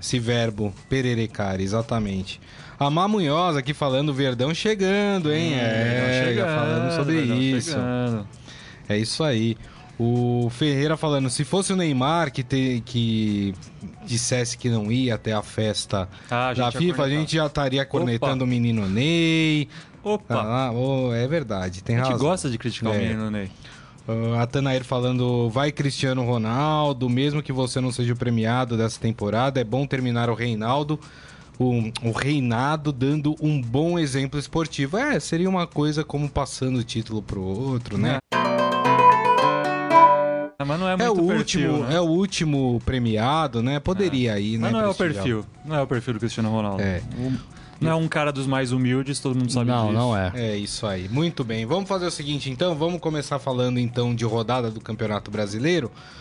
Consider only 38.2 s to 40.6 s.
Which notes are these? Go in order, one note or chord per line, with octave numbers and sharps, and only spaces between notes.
B2 F#3 A3 C5
D5
C5
C5
C3 F#3 A3 B4
B4
A4
B4
D3 G3 C5
F#4
D3 G3 E4